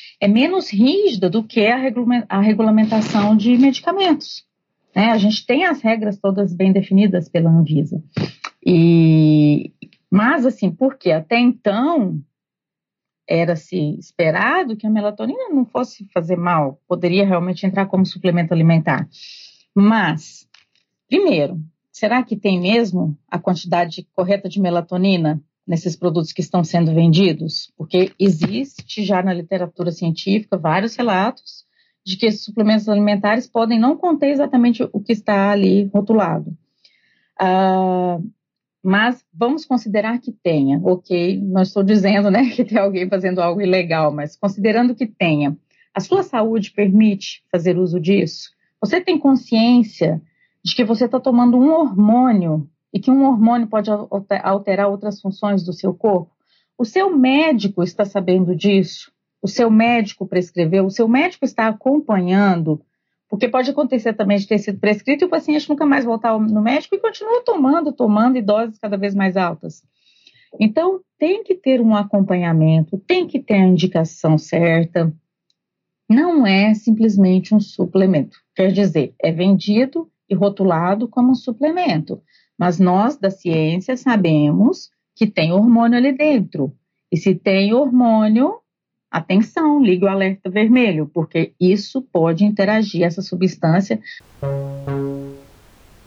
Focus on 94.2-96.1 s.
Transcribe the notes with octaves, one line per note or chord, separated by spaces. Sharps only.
C#3
C#3